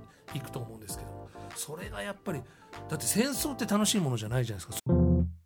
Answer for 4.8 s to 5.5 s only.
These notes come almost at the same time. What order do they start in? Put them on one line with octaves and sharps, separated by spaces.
C3 F3 E2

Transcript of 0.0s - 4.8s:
行くと思うんですけどそれがやっぱりだって戦争って楽しいものじゃないじゃないですか。